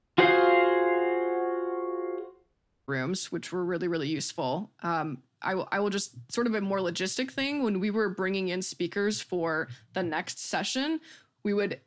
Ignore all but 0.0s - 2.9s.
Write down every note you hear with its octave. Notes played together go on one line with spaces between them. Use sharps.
F4 F#4 G#4 C5 F5